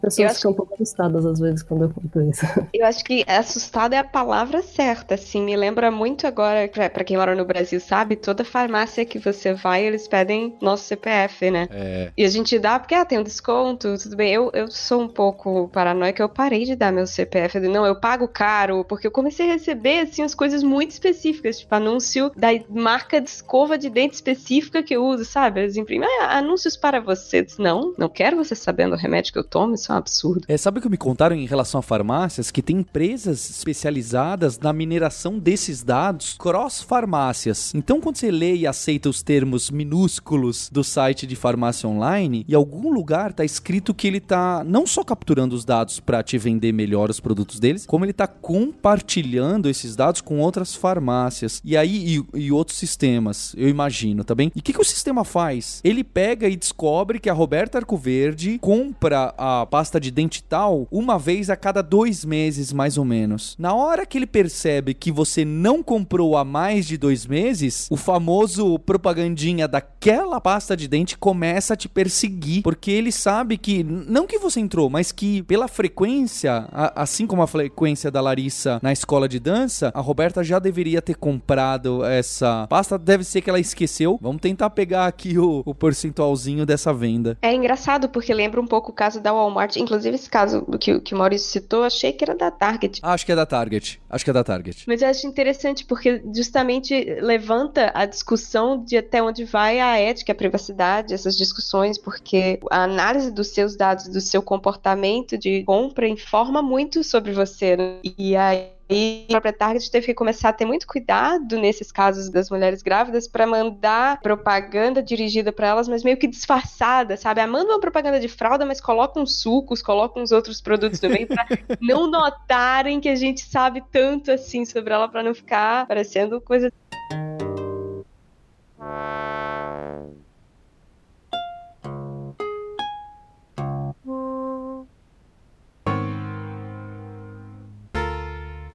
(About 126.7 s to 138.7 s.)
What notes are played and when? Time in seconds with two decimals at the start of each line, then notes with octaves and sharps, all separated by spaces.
126.92 A#5
127.10 D#3
127.40 G2
127.57 C5
128.80 D2 A3
131.33 F5
131.84 C#2
132.40 G#4
132.79 G#5
133.58 C#2
134.05 C4
135.86 G#2 D#3 B3 C4 C#5
137.95 D2 F4 A4 A#4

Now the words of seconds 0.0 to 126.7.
As pessoas ficam um pouco assustadas às vezes quando eu conto isso. Eu acho que assustada é a palavra certa, assim, me lembra muito agora, para quem mora no Brasil sabe, toda farmácia que você vai, eles pedem nosso CPF, né? É. E a gente dá porque ah, tem um desconto, tudo bem. Eu, eu sou um pouco paranoica, eu parei de dar meu CPF. Eu, não, eu pago caro, porque eu comecei a receber, assim, as coisas muito específicas, tipo anúncio da marca de escova de dente específica que eu uso, sabe? Eles imprimem, ah, anúncios para você. Não, não quero você sabendo o remédio que eu tomo, isso é um absurdo. É, sabe o que me contaram em relação a farmácias? Que tem empresas especializadas na mineração desses dados cross-farmácias. Então, quando você lê e aceita os termos minúsculos do site de farmácia online, em algum lugar tá escrito que ele tá não só capturando os dados para te vender melhor os produtos deles, como ele tá compartilhando esses dados com outras farmácias. E aí, e, e outros sistemas, eu imagino, tá bem? E o que, que o sistema faz? Ele pega e descobre que a Roberta Arcoverde compra a pasta de dente tal uma vez a cada dois meses, mais ou menos. Na hora que ele percebe que você não comprou há mais de dois meses, o famoso propagandinha daquela pasta de dente começa a te perseguir, porque ele sabe que, não que você entrou, mas que pela frequência, a, assim como a frequência da Larissa na escola de dança, a Roberta já deveria ter comprado essa pasta. Deve ser que ela esqueceu. Vamos tentar pegar aqui o, o percentualzinho dessa venda. É engraçado, porque lembra um pouco o caso da Walmart. Inclusive, esse caso que, que o Maurício citou, achei que era da Target. Ah, acho que é da Target. Acho que é da Target. Mas eu acho interessante, porque justamente levanta a discussão de até onde vai a ética, a privacidade, essas discussões, porque a análise dos seus dados, do seu comportamento de compra informa muito sobre você. Né? E aí e a própria Target teve que começar a ter muito cuidado nesses casos das mulheres grávidas para mandar propaganda dirigida para elas, mas meio que disfarçada, sabe? Ah, manda uma propaganda de fralda, mas coloca uns sucos, coloca uns outros produtos no meio para não notarem que a gente sabe tanto assim sobre ela para não ficar parecendo coisa